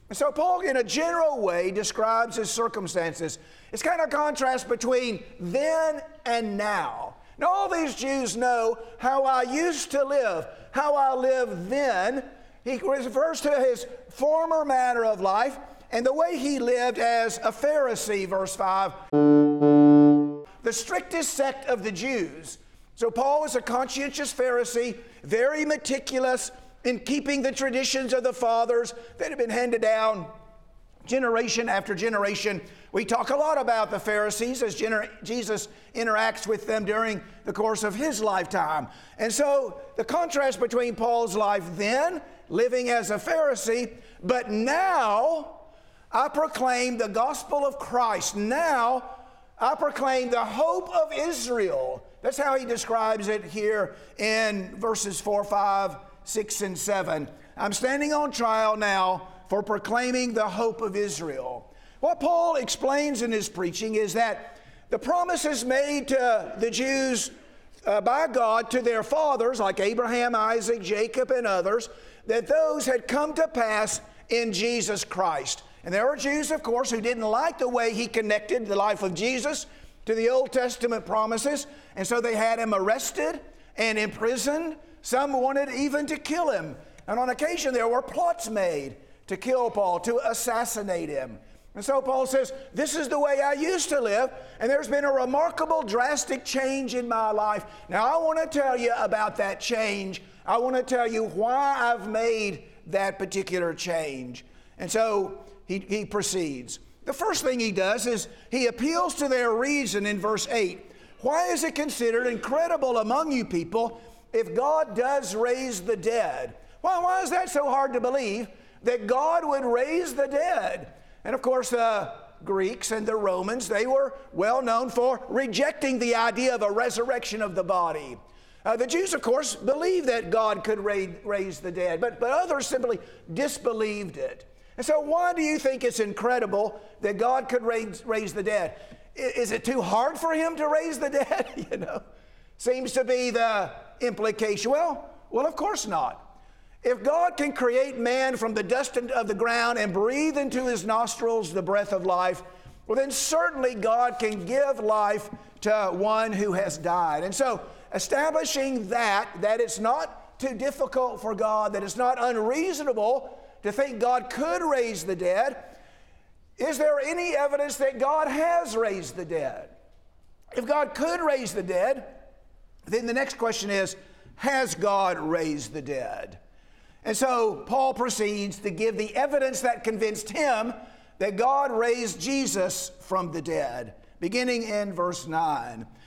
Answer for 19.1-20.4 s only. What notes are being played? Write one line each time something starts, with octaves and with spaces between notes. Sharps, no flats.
D3
D3